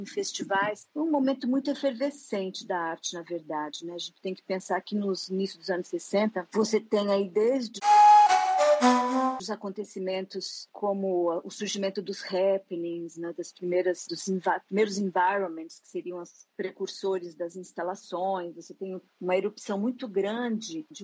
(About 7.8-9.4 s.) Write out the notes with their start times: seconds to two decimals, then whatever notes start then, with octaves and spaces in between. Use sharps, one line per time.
7.84 G#5
8.29 F#5
8.58 D5
8.81 B3
9.09 C4